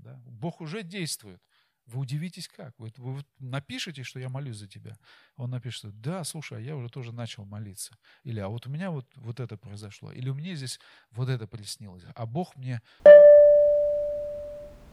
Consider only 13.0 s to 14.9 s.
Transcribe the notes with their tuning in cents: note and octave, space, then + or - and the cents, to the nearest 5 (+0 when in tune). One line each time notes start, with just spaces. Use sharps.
D5 +0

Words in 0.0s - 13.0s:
Да? Бог уже действует. Вы удивитесь как. Вы, вы напишите, что я молюсь за тебя. Он напишет, да, слушай, а я уже тоже начал молиться. Или, а вот у меня вот, вот это произошло. Или у меня здесь вот это приснилось. А Бог мне,